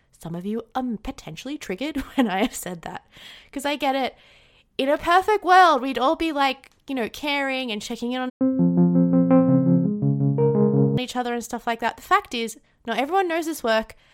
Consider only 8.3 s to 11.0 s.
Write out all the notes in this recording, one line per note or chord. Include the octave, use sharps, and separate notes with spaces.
C4
F3
F3
C4
C4
C4
C#3
F3
G#3
C#3
C#3
A#4
G#3
C#3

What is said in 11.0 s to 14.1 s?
each other and stuff like that. The fact is, not everyone knows this work,